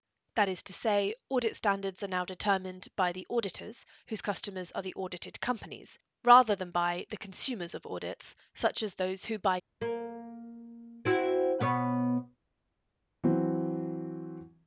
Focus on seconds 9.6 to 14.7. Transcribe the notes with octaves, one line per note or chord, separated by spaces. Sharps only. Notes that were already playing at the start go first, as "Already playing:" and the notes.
A#3
C4 E4 F#4
B2 B3 C#5
E3 F#3 C4